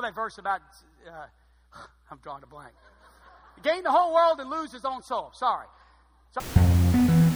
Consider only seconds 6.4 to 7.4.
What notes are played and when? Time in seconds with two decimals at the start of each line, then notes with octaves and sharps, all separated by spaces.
6.56 F2
6.94 B3
7.08 E3